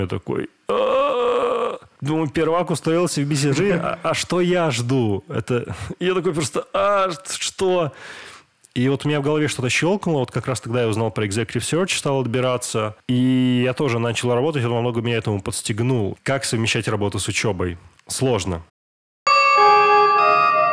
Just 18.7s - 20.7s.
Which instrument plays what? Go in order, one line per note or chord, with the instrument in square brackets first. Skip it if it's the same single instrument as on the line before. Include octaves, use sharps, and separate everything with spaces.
[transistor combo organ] C#5 [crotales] D6
[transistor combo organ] G#4 [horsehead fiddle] G5 G#5
[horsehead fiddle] D#5 F5 [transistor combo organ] D#6